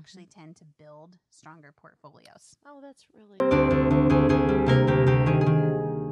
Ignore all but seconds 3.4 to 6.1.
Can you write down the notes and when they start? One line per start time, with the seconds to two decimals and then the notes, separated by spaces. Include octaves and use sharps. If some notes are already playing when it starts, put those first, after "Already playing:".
Already playing: G3 A#3 C4 A#4 C5
3.51 D2 D4 D5
3.71 D2
3.91 D2
4.10 D2 G#4
4.29 D2 G#4
4.49 G3
4.66 C3 A#3 A#4
4.87 D2 G4
5.07 D2 G4
5.26 D#3 G#4
5.41 G#4
5.46 D#3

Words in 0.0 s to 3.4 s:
actually tend to build stronger portfolios. Oh, that's really.